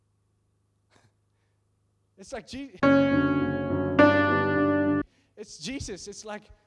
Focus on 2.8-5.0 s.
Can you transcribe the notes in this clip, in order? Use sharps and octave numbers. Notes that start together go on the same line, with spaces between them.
F#1 C#4
F#2 D3
F#1
F#2 D3
G2 D4
D3 G3 B3 D#4
G2
D3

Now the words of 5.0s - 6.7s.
it's Jesus. It's like,